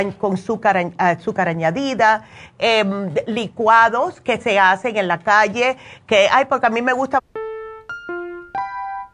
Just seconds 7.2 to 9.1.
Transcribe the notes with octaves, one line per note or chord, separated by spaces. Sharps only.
A4
F6
F4
G5 B5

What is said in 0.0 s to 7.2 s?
con azúcar, azúcar añadida, em, licuados que se hacen en la calle, que, ay, porque a mí me gusta